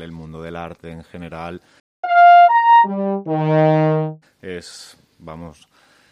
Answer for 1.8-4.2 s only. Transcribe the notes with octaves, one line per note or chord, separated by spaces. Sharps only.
F5
A#5
G3
D#3